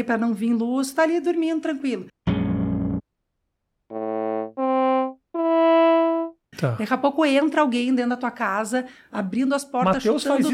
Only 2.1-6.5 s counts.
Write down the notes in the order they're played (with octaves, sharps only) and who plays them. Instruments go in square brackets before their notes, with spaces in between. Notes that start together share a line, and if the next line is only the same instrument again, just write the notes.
[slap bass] A#1 F#2 G#3 C#4
[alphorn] A2
C4
E4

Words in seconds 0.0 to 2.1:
para não vir luz, tá ali dormindo tranquilo.